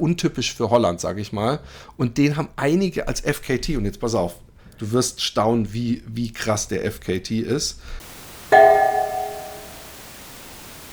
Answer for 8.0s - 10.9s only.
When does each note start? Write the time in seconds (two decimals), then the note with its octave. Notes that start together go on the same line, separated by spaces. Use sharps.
8.52 G#4 D#5 E5 F#5 G5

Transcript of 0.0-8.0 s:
untypisch für Holland, sage ich mal. Und den haben einige als FKT. Und jetzt pass auf, du wirst staunen, wie, wie krass der FKT ist.